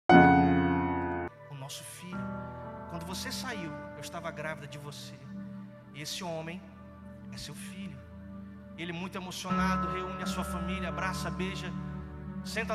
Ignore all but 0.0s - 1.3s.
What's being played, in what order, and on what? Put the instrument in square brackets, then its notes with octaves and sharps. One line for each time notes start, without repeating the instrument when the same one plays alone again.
[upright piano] F2 C#3 F3 F#5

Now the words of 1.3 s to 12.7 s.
o nosso filho. Quando você saiu, eu estava grávida de você. E esse homem é seu filho. Ele, muito emocionado, reúne a sua família, abraça, beija, senta